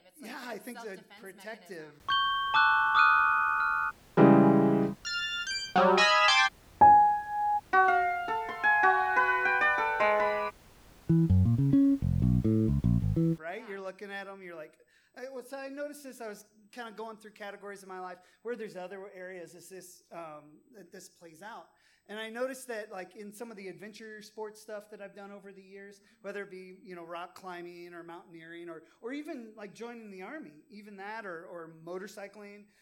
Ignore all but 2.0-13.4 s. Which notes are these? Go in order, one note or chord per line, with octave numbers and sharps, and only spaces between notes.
C#6 G6 G7
A5 D6 E6 F#6
D6 D#6 F6 F#6 D#7
F6
C#3 E3 G3 G#3
F6 A6
G6 D7
F#3 G3
D#5 G#5 B5 E6 F6
G5 A5 C6 D6 G#6
G#5
F#4
F5
A4
C6
G#5
F#4
B4
G5
D5
A4
G#3
B5
E3
F#2
A#2
C#3
C#4
F1
B1
A2
C#2
A#1
G#1
E3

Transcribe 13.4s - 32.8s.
right? Yeah. You're looking at them. You're like, I, well, so I noticed this. I was kind of going through categories of my life where there's other areas as this um, that this plays out, and I noticed that like in some of the adventure sports stuff that I've done over the years, whether it be you know rock climbing or mountaineering or or even like joining the army, even that or or motorcycling.